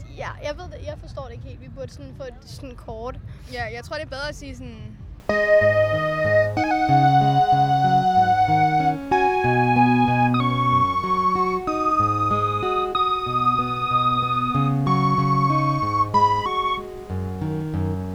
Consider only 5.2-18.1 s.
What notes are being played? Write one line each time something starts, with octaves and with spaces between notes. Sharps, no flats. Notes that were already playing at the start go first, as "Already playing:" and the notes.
G#3 D#5
G#2
D#3
G#2
D#4 F#5
G#5
F#5
C#3
G#3
C#3
F#3
G#2
D#3
C#4
F#4 G#5
B2
B3
B2
D#6
C#4 C#6
F#2
F#3
F#4
D#4 D#6
G#2
G#3
F#4
F#4 D#6
B2
B3
B2
B3
C#3
F#3 C#6
C#3
D#4
G#2
G#3 B5
F#4 C#6
G#3
F#2
D#3
F#2